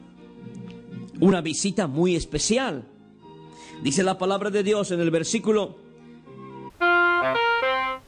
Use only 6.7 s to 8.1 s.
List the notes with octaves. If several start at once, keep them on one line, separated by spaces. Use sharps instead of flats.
F4
C3
A#4
C4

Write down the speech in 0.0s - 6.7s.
una visita muy especial. Dice la palabra de Dios en el versículo